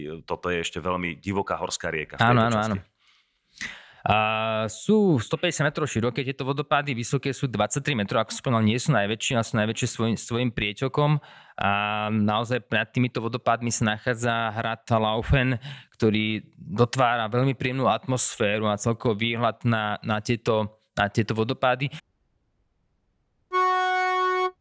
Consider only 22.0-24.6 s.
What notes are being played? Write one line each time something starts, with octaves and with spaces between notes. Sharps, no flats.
F#4 C#6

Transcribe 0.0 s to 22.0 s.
toto je ešte veľmi divoká horská rieka. Áno, áno, áno. A sú 150 metrov široké tieto vodopády, vysoké sú 23 metrov, ako spomínal, nie sú najväčšie, ale sú najväčšie svojim, svojim prieťokom. A naozaj nad týmito vodopádmi sa nachádza hrad Laufen, ktorý dotvára veľmi príjemnú atmosféru a celkový výhľad na, na tieto na tieto vodopády.